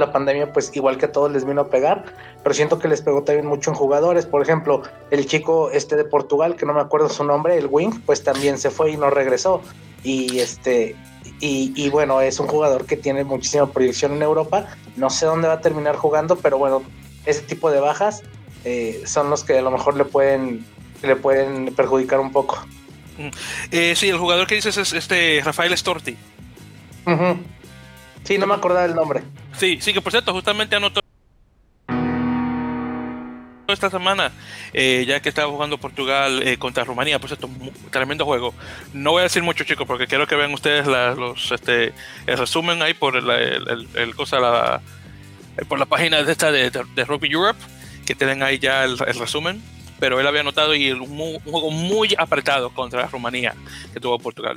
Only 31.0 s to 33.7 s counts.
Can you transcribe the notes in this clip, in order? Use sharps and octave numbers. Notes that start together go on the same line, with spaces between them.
E2 B2 D#3 B3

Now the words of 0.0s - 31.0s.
la pandemia, pues igual que a todos les vino a pegar, pero siento que les pegó también mucho en jugadores. Por ejemplo, el chico este de Portugal, que no me acuerdo su nombre, el Wing, pues también se fue y no regresó. Y este, y, bueno, es un jugador que tiene muchísima proyección en Europa. No sé dónde va a terminar jugando, pero bueno, ese tipo de bajas eh, son los que a lo mejor le pueden, le pueden perjudicar un poco. Mm. Eh, sí, el jugador que dices es este Rafael Storti. Sí, no me acordaba el nombre. Sí, sí, que por cierto, justamente anotó